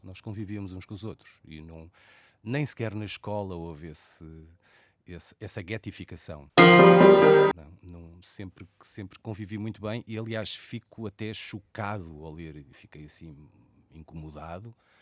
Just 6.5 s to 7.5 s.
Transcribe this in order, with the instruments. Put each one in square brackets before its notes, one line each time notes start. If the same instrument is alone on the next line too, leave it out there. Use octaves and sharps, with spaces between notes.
[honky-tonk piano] D#3 [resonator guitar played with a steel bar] F3
[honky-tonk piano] G3
G3
D#3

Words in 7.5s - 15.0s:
Não, não, sempre, sempre convivi muito bem e, aliás, fico até chocado ao ler, fiquei assim incomodado